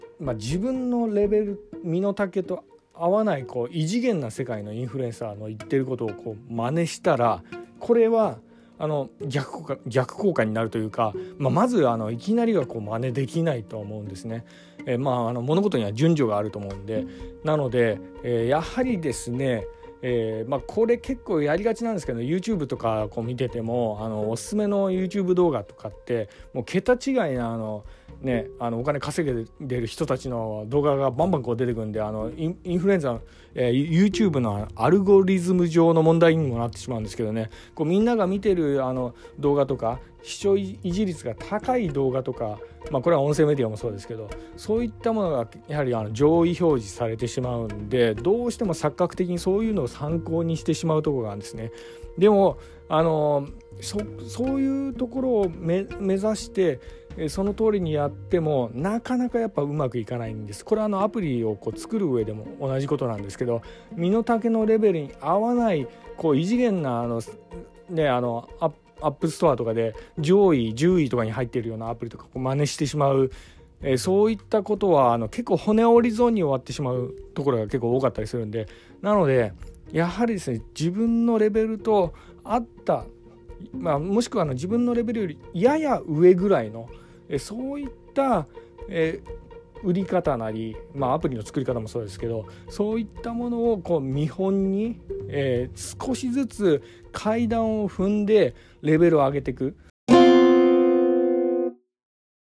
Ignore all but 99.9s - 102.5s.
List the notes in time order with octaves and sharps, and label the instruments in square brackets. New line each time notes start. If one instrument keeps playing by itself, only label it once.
[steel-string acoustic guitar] B3 C4 F4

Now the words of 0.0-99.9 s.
まあ、自分のレベル身の丈と合わないこう異次元な世界のインフルエンサーの言ってることをこう真似したらこれはあの逆効果逆効果になるというか、まあ、まずあのいきなりはこう真似できないと思うんですね。え、まああの物事には順序があると思うんでなので、えー、やはりですね えーまあ、これ結構やりがちなんですけど YouTube とかこう見ててもあのおすすめの YouTube 動画とかってもう桁違いなあの ね、あのお金稼げてる人たちの動画がバンバンこう出てくるんであのインフルエンザ、えー、YouTube のアルゴリズム上の問題にもなってしまうんですけどねこうみんなが見てるあの動画とか視聴維持率が高い動画とか、まあ、これは音声メディアもそうですけどそういったものがやはりあの上位表示されてしまうんでどうしても錯覚的にそういうのを参考にしてしまうところがあるんですね。でもあのそそういうところを目指してその通りにやってもなかなかやっぱうまくいかないんです。これはあのアプリをこう作る上でも同じことなんですけど身の丈のレベルに合わないこう異次元なあの ねあの App Store とかで上位10位とかに入っているようなアプリとかこう真似してしまう。えそういったことはあの結構骨折りゾーンに終わってしまうところが結構多かったりするんでなのでやはりですね自分のレベルと合った、まあ、もしくはあの自分のレベルよりやや上ぐらいのえそういった、え売り方なり、まあ、アプリの作り方もそうですけどそういったものをこう見本に、えー、少しずつ階段を踏んでレベルを上げていく。